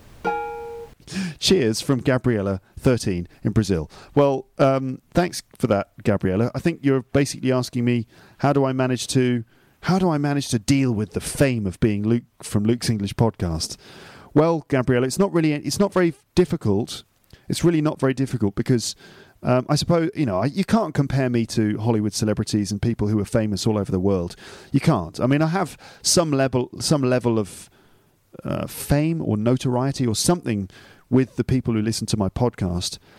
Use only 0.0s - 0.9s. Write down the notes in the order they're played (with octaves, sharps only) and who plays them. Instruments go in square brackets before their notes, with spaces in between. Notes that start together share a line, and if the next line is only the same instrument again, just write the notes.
[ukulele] A#4 G#5